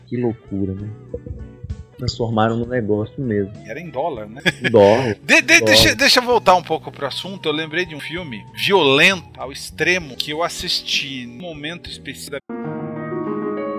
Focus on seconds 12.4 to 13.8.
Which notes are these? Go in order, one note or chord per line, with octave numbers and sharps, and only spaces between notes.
A#3
D#3
D#3
D#4
F#4
G#3
G#3
C#5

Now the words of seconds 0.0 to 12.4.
Que loucura, né? Transformaram no negócio mesmo. Era em dólar, né? Dólar. de, de, dólar. Deixa, deixa eu voltar um pouco pro assunto. Eu lembrei de um filme violento ao extremo que eu assisti num momento específico da